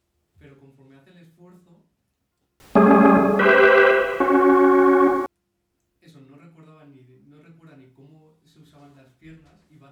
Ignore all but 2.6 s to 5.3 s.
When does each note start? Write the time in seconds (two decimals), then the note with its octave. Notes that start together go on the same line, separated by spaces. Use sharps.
2.75 G3 A3 C#4 G#4
3.39 G4 B4 C5 E5
4.20 C#4 F#4